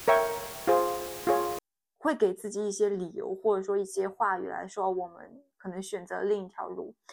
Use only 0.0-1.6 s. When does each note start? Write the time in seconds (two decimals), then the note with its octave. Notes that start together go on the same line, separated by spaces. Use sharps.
0.08 A#4 C#5 E5 G5 C#6
0.67 F4 G#4 C5
1.27 F4 G#4 C#5